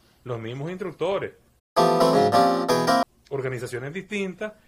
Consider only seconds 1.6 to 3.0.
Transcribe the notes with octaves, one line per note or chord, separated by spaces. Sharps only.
E3 F3 A3 B3 G4
E3 F#3 A3 C4 B4
G#2 C#3 F#3
A#2 F3 C4 C#4 G4
B2 E3 G#4 B4 G5 G#5
A#3 C4 E4 A#4 G5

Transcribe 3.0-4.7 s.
organizaciones distintas